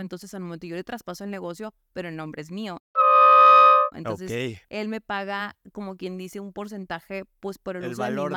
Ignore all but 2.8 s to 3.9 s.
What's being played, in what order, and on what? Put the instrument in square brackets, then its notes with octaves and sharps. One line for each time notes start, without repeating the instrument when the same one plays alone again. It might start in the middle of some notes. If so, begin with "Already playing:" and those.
[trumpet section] C5 D5 D#6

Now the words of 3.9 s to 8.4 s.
Entonces él me paga, como quien dice, un porcentaje, pues por el, uso valor de